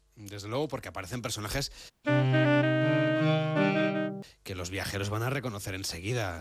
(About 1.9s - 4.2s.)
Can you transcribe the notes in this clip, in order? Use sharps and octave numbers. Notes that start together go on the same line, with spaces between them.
C3 D4
D#4
D4
D#4
D3
D#3
G3 D4
D#4
D#4